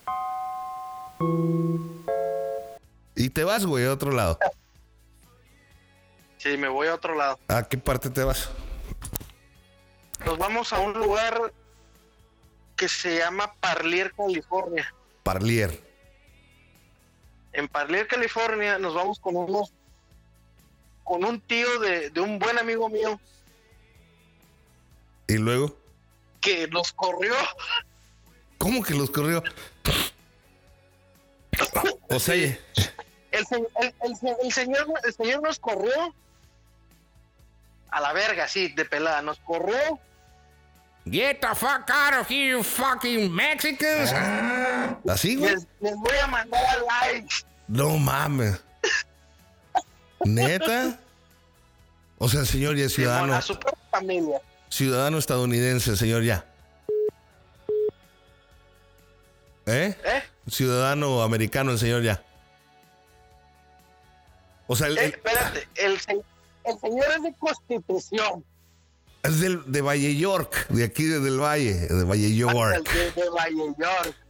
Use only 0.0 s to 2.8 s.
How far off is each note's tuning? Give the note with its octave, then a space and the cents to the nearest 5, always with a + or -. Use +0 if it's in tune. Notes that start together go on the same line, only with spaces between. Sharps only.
F#5 +25 C6 +5 D#6 +0
E3 +0 F4 +0 C#6 -30
A4 +0 C#5 -30 F5 -40